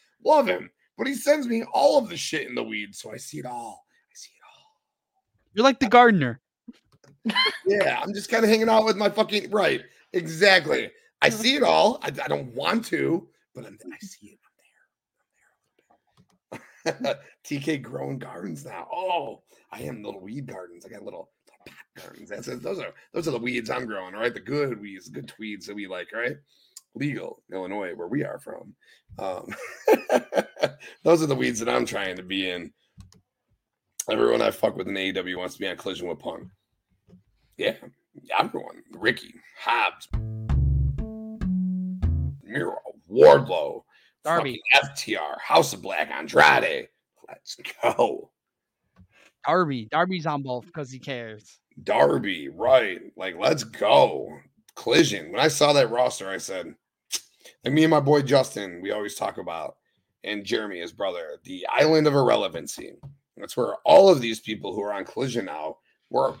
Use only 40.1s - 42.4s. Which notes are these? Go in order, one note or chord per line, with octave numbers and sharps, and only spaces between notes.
A2
C#2 A#2
A3
F#3
E2 C#3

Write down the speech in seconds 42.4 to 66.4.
Miro, Wardlow, Darby. FTR, House of Black, Andrade. Let's go. Darby. Darby's on both because he cares. Darby, right. Like, let's go. Collision. When I saw that roster, I said, like me and my boy Justin, we always talk about, and Jeremy, his brother, the island of irrelevancy. That's where all of these people who are on Collision now were.